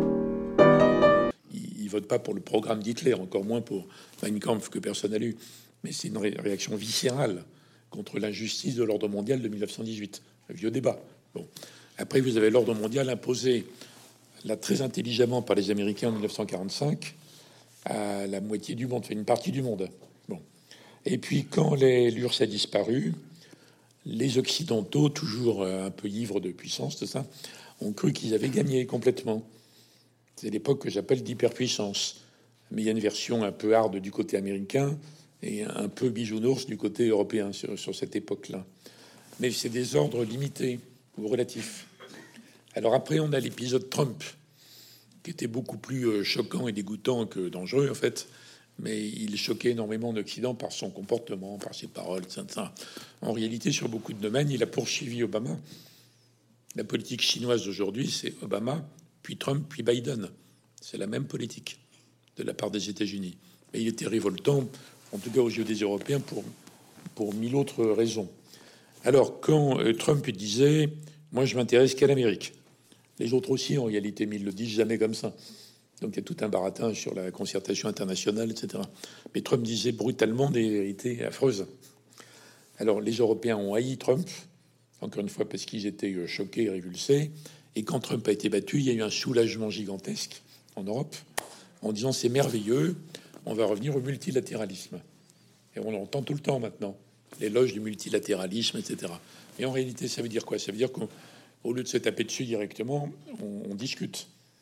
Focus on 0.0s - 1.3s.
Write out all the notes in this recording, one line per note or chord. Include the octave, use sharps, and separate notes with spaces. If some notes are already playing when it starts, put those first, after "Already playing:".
Already playing: D#3 G3 A#3 C#4
D#3 G3 B3 D#4 D5
D#5
D5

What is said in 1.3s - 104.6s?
Ils, votent pas pour le programme d'Hitler, encore moins pour Mein Kampf que personne n'a lu. Mais c'est une réaction viscérale contre l'injustice de l'ordre mondial de 1918. Un vieux débat. Bon. Après, vous avez l'ordre mondial imposé là très intelligemment par les Américains en 1945 à la moitié du monde, une partie du monde. Bon. Et puis, quand l'URSS a disparu, les Occidentaux, toujours un peu ivres de puissance, tout ça, ont cru qu'ils avaient gagné complètement. C'est l'époque que j'appelle d'hyperpuissance. Mais il y a une version un peu hard du côté américain et un peu bisounours du côté européen sur, sur cette époque-là. Mais c'est des ordres limités ou relatifs. Alors après, on a l'épisode Trump, qui était beaucoup plus euh, choquant et dégoûtant que dangereux, en fait. Mais il choquait énormément d'Occident par son comportement, par ses paroles, etc. En réalité, sur beaucoup de domaines, il a poursuivi Obama. La politique chinoise d'aujourd'hui, c'est Obama, puis Trump, puis Biden. C'est la même politique de la part des États-Unis. Mais il était révoltant en tout cas aux yeux des Européens, pour, pour mille autres raisons. Alors, quand euh, Trump disait Moi, je m'intéresse qu'à l'Amérique, les autres aussi, en réalité, mais ils le disent jamais comme ça. Donc, il y a tout un baratin sur la concertation internationale, etc. Mais Trump disait brutalement des vérités affreuses. Alors, les Européens ont haï Trump, encore une fois, parce qu'ils étaient euh, choqués et révulsés. Et quand Trump a été battu, il y a eu un soulagement gigantesque en Europe en disant c'est merveilleux, on va revenir au multilatéralisme. Et on l'entend tout le temps maintenant, l'éloge du multilatéralisme, etc. Mais en réalité, ça veut dire quoi? Ça veut dire qu'au lieu de se taper dessus directement, on, discute.